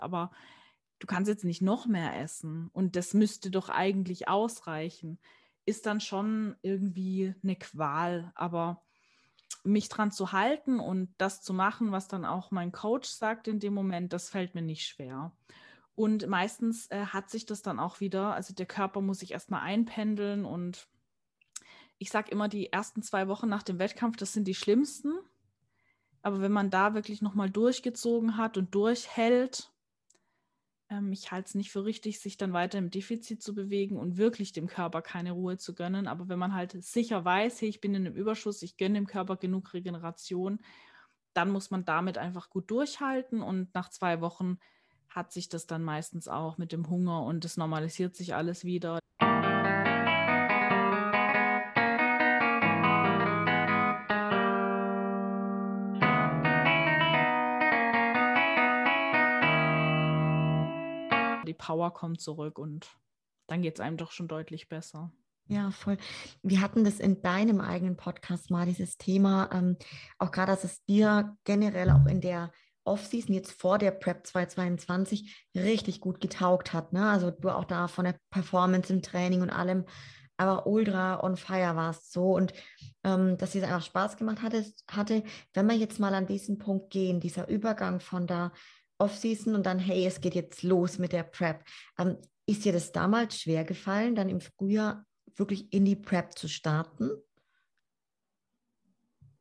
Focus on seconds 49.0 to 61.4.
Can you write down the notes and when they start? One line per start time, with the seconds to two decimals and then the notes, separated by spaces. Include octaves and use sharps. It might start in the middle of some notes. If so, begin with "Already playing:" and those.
49.22 G#2 E3 G3 A#3
49.43 G3 A#3
49.64 G3
49.85 A#3 C#4
50.07 C#4 E4
50.28 B3 D#4
50.49 G#3 B3
50.61 G#3
50.70 G3 A#3
50.92 G#3
51.13 G#3 B3
51.29 C#4
51.34 G#3 B3
51.77 A#3 C#4
51.98 B3 D#4
52.20 B3 D#4
52.40 A#3 C#4
52.62 G#2 E3 A#3 C#4
52.84 G#3 B3
53.04 G3 A#3
53.20 A#3
53.26 G#3
53.47 G#3 B3
53.68 G#3 B3
54.10 G#3
54.31 G3 A#3
56.02 D#2 C#3 E3 G#3 B3
56.45 B3 D#4
56.65 C#4 E4
56.87 D#4
57.01 E4
57.13 B3 D#4
57.61 D#4
57.72 A#3 C#4
57.93 A#3 C#4
58.15 B3 D#4
58.36 C#4 E4
58.57 B3 D#4
58.86 C#4 E4
59.13 B3 D#4
59.42 D#2 D#3 C#4 E4
61.12 A#3 C#4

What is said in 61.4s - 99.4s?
die Power kommt zurück und dann geht es einem doch schon deutlich besser. Ja, voll. Wir hatten das in deinem eigenen Podcast mal, dieses Thema, ähm, auch gerade, dass es dir generell auch in der Offseason jetzt vor der Prep 2022 richtig gut getaugt hat. Ne? Also du auch da von der Performance im Training und allem, aber ultra on fire warst so und ähm, dass es einfach Spaß gemacht hatte, hatte. Wenn wir jetzt mal an diesen Punkt gehen, dieser Übergang von der Offseason und dann, hey, es geht jetzt los mit der Prep. Ähm, ist dir das damals schwer gefallen, dann im Frühjahr wirklich in die Prep zu starten?